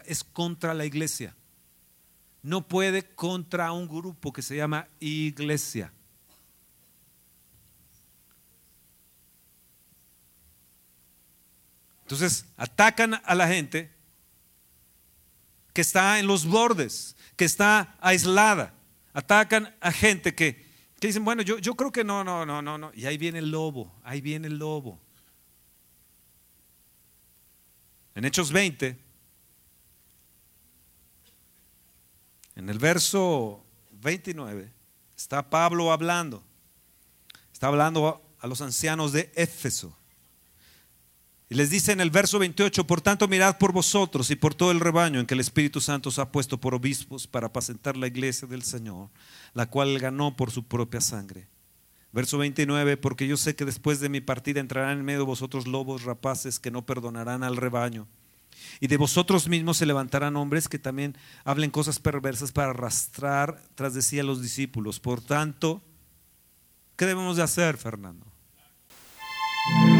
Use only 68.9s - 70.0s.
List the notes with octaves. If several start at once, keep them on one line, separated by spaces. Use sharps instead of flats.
A5 C6
C3 E3 A3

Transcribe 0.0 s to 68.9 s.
Es contra la iglesia. No puede contra un grupo que se llama iglesia. Entonces, atacan a la gente que está en los bordes, que está aislada. Atacan a gente que que dicen, bueno, yo, yo creo que no, no, no, no, no. Y ahí viene el lobo, ahí viene el lobo. En Hechos 20, en el verso 29, está Pablo hablando. Está hablando a los ancianos de Éfeso. Y les dice en el verso 28, por tanto mirad por vosotros y por todo el rebaño en que el Espíritu Santo os ha puesto por obispos para apacentar la iglesia del Señor, la cual ganó por su propia sangre. Verso 29, porque yo sé que después de mi partida entrarán en medio de vosotros lobos rapaces que no perdonarán al rebaño. Y de vosotros mismos se levantarán hombres que también hablen cosas perversas para arrastrar tras de sí a los discípulos. Por tanto, ¿qué debemos de hacer, Fernando?